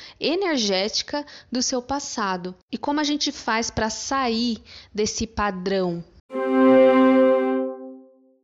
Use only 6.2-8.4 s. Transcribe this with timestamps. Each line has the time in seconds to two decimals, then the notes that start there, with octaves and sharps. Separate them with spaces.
6.34 C4 G4 C5